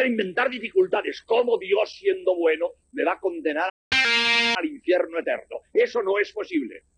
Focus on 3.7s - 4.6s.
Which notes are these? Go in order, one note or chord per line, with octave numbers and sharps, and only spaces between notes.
C4
A#3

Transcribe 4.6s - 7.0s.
al infierno eterno? Eso no es posible.